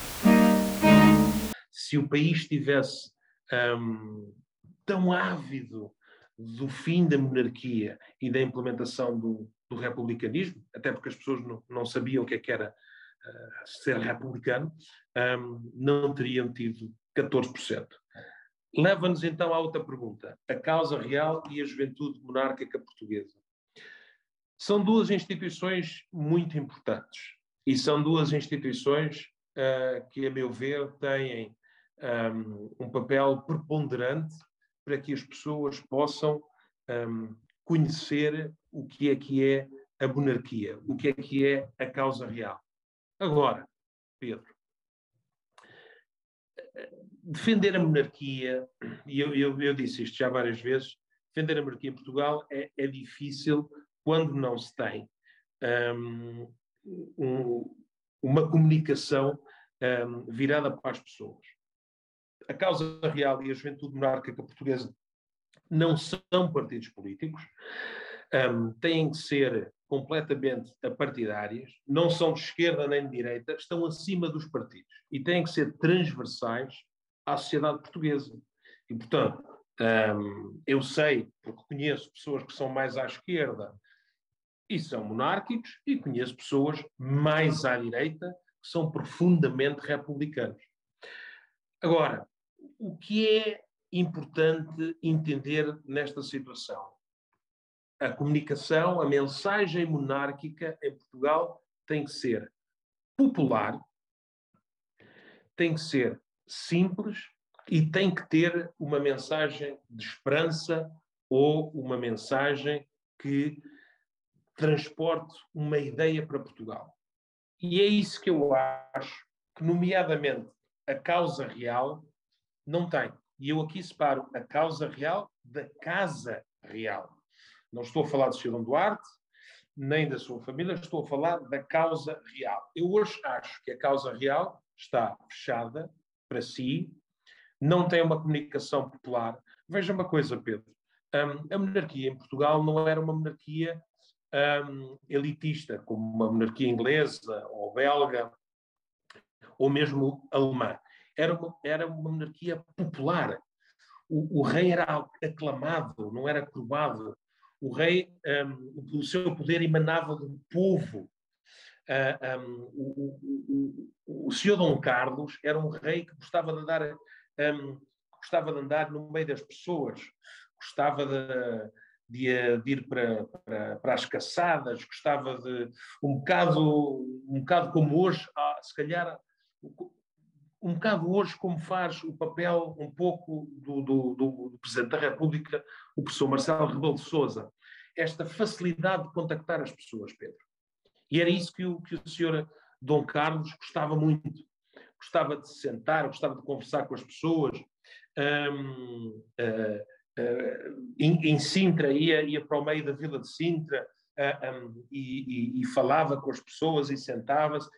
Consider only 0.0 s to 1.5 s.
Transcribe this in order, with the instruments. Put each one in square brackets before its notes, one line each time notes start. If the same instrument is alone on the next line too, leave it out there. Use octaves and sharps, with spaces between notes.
[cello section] G3 A#3 D#4
D2 D3 G#3 D#4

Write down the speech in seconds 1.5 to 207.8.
se o país estivesse um, tão ávido do fim da monarquia e da implementação do, do republicanismo, até porque as pessoas não, não sabiam o que, é que era uh, ser republicano, um, não teriam tido 14%. Leva-nos então à outra pergunta: a causa real e a juventude monárquica portuguesa. São duas instituições muito importantes e são duas instituições uh, que, a meu ver, têm um, um, papel preponderante para que as pessoas possam um, conhecer o que é que é a monarquia, o que é que é a causa real. Agora, Pedro, defender a monarquia, e eu, eu, eu, disse isto já várias vezes, defender a monarquia em Portugal é, é difícil quando não se tem um, um, uma comunicação um, virada para as pessoas. A causa real e a juventude monárquica portuguesa não são partidos políticos, um, têm que ser completamente apartidárias, não são de esquerda nem de direita, estão acima dos partidos e têm que ser transversais à sociedade portuguesa. E, portanto, um, eu sei, porque conheço pessoas que são mais à esquerda e são monárquicos, e conheço pessoas mais à direita que são profundamente republicanos. Agora, o que é importante entender nesta situação? a comunicação, a mensagem monárquica em Portugal tem que ser popular, tem que ser simples e tem que ter uma mensagem de esperança ou uma mensagem que transporte uma ideia para Portugal. E é isso que eu acho que, nomeadamente, a causa real não tem. E eu aqui separo a causa real da casa real. Não estou a falar de Silvão Duarte, nem da sua família, estou a falar da causa real. Eu hoje acho que a causa real está fechada para si, não tem uma comunicação popular. Veja uma coisa, Pedro. Um, a monarquia em Portugal não era uma monarquia um, elitista, como uma monarquia inglesa ou belga, ou mesmo alemã. Era uma, era uma monarquia popular. O, o rei era aclamado, não era curvado o rei, um, o seu poder emanava do povo. Uh, ah, um, o, o, o, senhor Dom Carlos era um rei que gostava de andar, um, gostava de andar no meio das pessoas, gostava de, de, de ir para, para, para, as caçadas, gostava de um bocado, um bocado como hoje, se calhar um bocado hoje como faz o papel um pouco do, do, do, Presidente da República, o professor Marcelo Rebelo de Sousa. Esta facilidade de contactar as pessoas, Pedro. E era isso que o, que o senhor Dom Carlos gostava muito. Gostava de se sentar, gostava de conversar com as pessoas. Um, uh, uh, uh, em, em, Sintra, ia, ia para o meio da vila de Sintra uh, um, e, e, e falava com as pessoas e sentava-se.